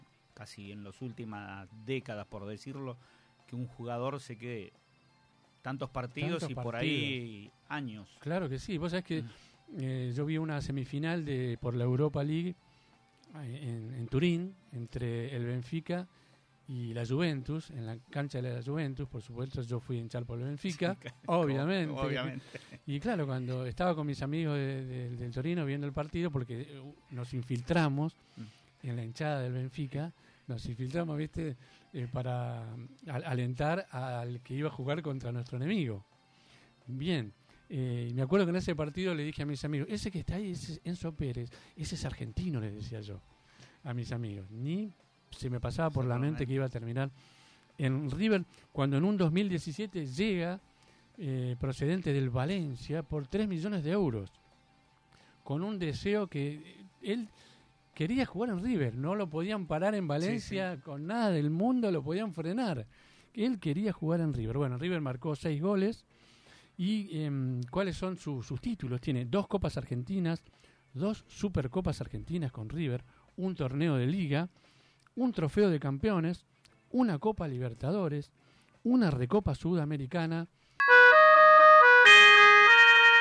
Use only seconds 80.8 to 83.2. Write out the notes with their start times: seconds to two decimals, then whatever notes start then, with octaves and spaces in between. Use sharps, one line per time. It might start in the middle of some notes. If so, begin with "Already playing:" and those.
Already playing: C#6 G#6 B6
80.89 B4
81.12 D#5
81.36 D#5
81.59 D#5
81.82 B4
82.05 G#4 G6 A#6 D#7 G7
82.36 G#4
82.68 A#4
82.98 A#4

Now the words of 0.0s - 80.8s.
casi en las últimas décadas, por decirlo, que un jugador se quede tantos partidos y por ahí años. Claro que sí, vos sabés que mm. eh, yo vi una semifinal de por la Europa League eh, en Turín entre el Benfica y la Juventus, en la cancha de la Juventus, por supuesto, yo fui hinchar por el Benfica, obviamente. obviamente. Y claro, cuando estaba con mis amigos del Torino viendo el partido, porque eh, nos infiltramos mm. en la hinchada del Benfica, nos infiltramos, viste, eh, para alentar al que iba a jugar contra nuestro enemigo. Bien, eh, me acuerdo que en ese partido le dije a mis amigos, ese que está ahí es Enzo Pérez, ese es argentino, le decía yo a mis amigos. Ni se me pasaba por la mente que iba a terminar en River, cuando en un 2017 llega eh, procedente del Valencia por 3 millones de euros, con un deseo que él quería jugar en River, no lo podían parar en Valencia con nada del mundo, lo podían frenar. Él quería jugar en River. Bueno, River marcó 6 goles. ¿Y em, cuáles son sus títulos? Tiene dos Copas Argentinas, dos Supercopas Argentinas con River, un torneo de liga un trofeo de campeones, una Copa Libertadores, una Recopa Sudamericana